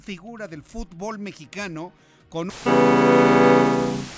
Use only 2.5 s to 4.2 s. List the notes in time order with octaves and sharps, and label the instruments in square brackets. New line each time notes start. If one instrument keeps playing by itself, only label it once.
[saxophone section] C#3 E3 G3 B3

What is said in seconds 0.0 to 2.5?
figura del fútbol mexicano, con